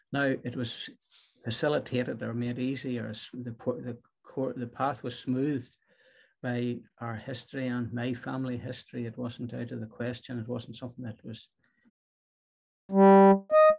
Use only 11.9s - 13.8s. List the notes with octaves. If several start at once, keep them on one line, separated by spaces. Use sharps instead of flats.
G3
D#5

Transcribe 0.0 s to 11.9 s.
Now, it was facilitated or made easier. The, the, the path was smoothed by our history and my family history. It wasn't out of the question. It wasn't something that was